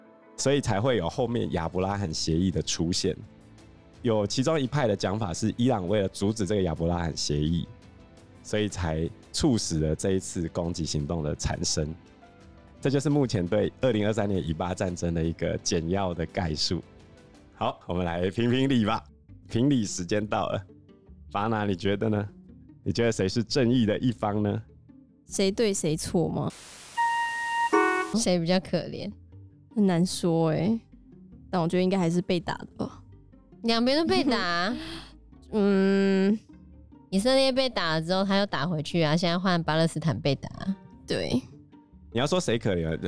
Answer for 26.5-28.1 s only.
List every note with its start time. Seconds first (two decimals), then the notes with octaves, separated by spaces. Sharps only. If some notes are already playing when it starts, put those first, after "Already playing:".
26.97 A#5
27.73 E4 F#4 G#4 C6